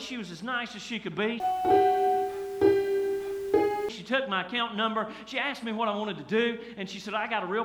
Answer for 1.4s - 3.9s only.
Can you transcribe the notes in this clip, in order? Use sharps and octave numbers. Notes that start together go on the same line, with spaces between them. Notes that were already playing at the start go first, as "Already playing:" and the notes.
Already playing: F#4
F#4
G4
G4
G#4